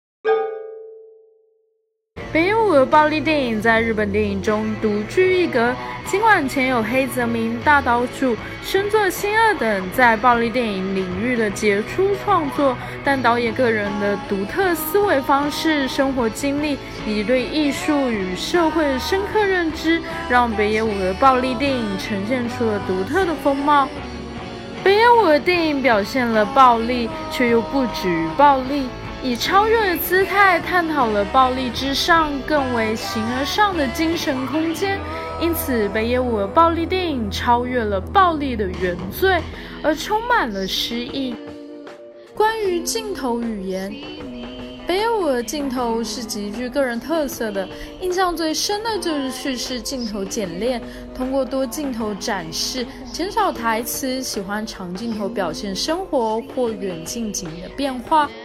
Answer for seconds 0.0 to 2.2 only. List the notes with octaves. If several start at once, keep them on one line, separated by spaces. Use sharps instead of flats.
G#4 A4 C5 D5 E5 G5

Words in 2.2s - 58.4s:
北野武的暴力电影在日本电影中独具一格。尽管前有黑泽明、大岛渚、深作新二等在暴力电影领域的杰出创作，但导演个人的独特思维方式、生活经历以及对艺术与社会的深刻认知，让北野武的暴力电影呈现出了独特的风貌。北野武的电影表现了暴力，却又不止于暴力。以超越的姿态探讨了暴力之上更为形而上的精神空间，因此北野武的暴力电影超越了暴力的原罪，而充满了诗意。关于镜头语言。北野武的镜头是极具个人特色的，印象最深的就是叙事镜头简练，通过多镜头展示，减少台词，喜欢长镜头表现生活或远近景的变化。